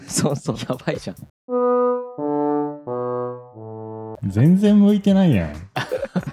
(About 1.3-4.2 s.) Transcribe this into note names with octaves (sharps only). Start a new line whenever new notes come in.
B3
D3
B2
A2